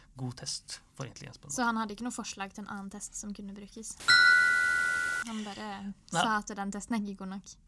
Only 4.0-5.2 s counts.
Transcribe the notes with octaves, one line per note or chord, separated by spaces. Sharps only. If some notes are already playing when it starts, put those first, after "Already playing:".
F6 F#6 B6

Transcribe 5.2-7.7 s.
Han bare Nei. sa at den testen er ikke god nok?